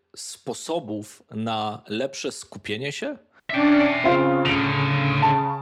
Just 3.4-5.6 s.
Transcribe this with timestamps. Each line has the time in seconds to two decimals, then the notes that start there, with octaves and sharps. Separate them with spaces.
3.50 C#4 D4 D5 E5 G5
4.04 C#3 C4 F4 F5
4.45 A2 D3 D7 F7
5.22 A5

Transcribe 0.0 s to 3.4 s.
sposobów na lepsze skupienie się